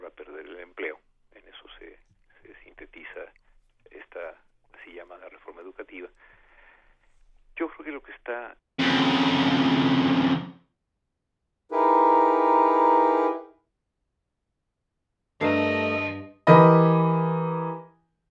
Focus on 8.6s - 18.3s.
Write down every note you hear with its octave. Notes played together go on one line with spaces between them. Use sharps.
F2 C#3
D#4 E4 G4 G#4 A#4 B4
G2 A3 A#4 D#5 F5 A5
E3 G4 A#4 D#5 B5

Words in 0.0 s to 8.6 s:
a perder el empleo. En eso se, sintetiza esta así llamada reforma educativa. Yo creo que lo que está